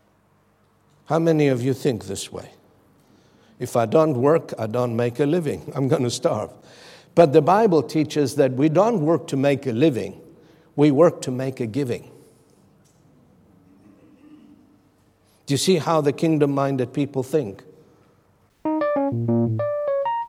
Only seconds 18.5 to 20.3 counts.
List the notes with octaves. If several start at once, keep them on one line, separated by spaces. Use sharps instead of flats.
D#4
D5
C#4
A#2
A#2
A2
D5
C#5
A#5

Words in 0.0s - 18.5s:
How many of you think this way? If I don't work, I don't make a living. I'm going to starve. But the Bible teaches that we don't work to make a living, we work to make a giving. Do you see how the kingdom minded people think?